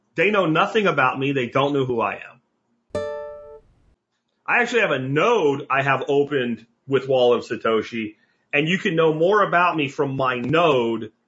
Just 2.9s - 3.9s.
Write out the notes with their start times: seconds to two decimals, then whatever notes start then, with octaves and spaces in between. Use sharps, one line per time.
2.95 A4 D5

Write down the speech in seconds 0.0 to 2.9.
they know nothing about me. They don't know who I am.